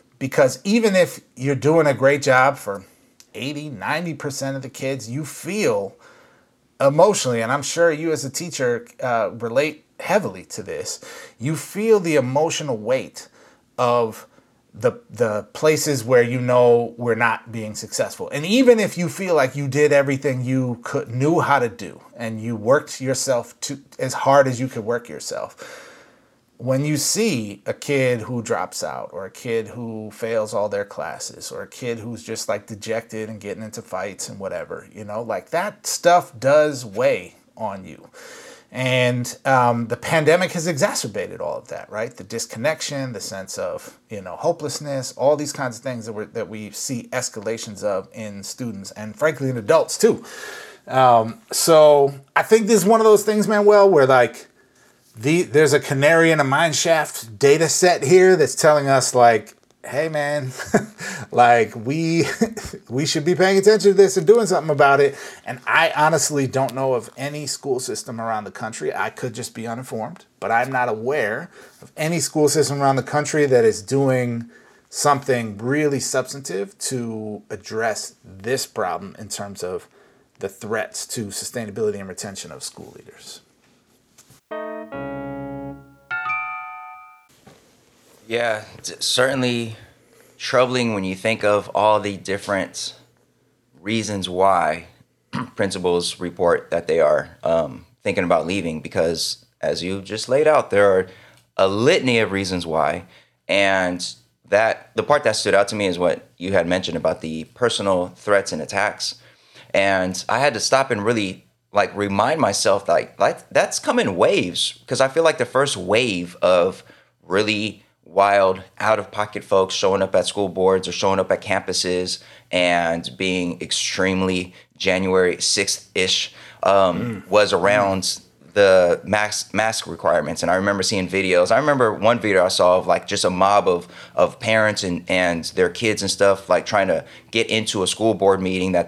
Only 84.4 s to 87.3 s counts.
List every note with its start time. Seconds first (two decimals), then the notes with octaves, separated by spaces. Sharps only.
84.51 A3 D#4 D#5
84.92 C2 C#3 C#4
86.11 F#5 A5 F6
86.25 D#6 D7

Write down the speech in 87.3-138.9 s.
Yeah certainly troubling when you think of all the different reasons why principals report that they are um, thinking about leaving because as you just laid out there are a litany of reasons why. And that the part that stood out to me is what you had mentioned about the personal threats and attacks. And i had to stop and really like remind myself like, like that's come in waves. Because i feel like the first wave of really wild, out of pocket folks showing up at school boards or showing up at campuses and being extremely January 6th ish um, mm. was around mm. the mask mask requirements. And I remember seeing videos. I remember one video I saw of like just a mob of of parents and, and their kids and stuff like trying to get into a school board meeting that